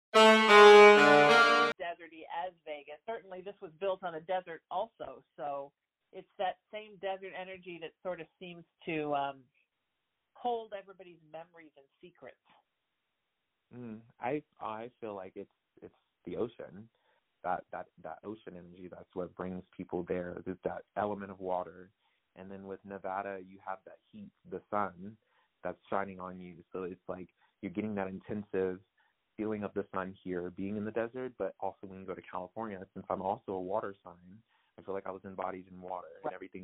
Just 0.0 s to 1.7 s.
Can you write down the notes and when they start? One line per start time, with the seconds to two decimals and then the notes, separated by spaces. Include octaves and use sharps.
0.14 A3
0.47 G#3
0.96 D3
1.29 A#3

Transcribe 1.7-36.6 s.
deserty as Vegas. Certainly, this was built on a desert also, so it's that same desert energy that sort of seems to um, hold everybody's memories and secrets. Mm, I I feel like it's it's the ocean, that that that ocean energy. That's what brings people there. There's that element of water, and then with Nevada, you have that heat, the sun, that's shining on you. So it's like you're getting that intensive feeling of the sun here, being in the desert, but also when you go to California, since I'm also a water sign, I feel like I was embodied in water right. and everything